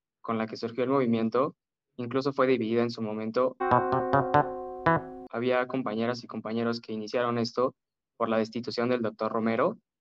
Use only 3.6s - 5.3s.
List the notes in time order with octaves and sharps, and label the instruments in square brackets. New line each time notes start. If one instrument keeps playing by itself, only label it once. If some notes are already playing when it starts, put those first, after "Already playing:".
Already playing: [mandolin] C4 F#4
[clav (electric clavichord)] B2
C3
C#3
D3
E3